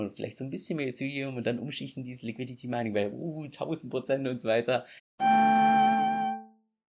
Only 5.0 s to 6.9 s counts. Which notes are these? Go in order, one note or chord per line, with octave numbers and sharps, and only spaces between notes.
A3 G5